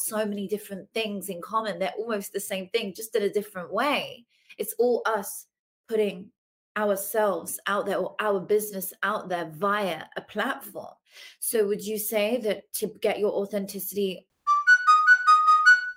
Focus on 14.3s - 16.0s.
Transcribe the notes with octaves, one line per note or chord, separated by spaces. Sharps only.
D6
F#6
D#6
F#6
D#6
D#6
F#6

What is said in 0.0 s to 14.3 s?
so many different things in common they're almost the same thing just in a different way it's all us putting ourselves out there or our business out there via a platform so would you say that to get your authenticity